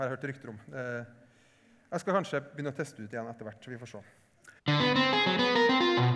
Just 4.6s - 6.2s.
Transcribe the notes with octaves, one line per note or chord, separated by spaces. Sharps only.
D3
B3
C4
G#4
F#3
B3
A#4
C4
F4
B2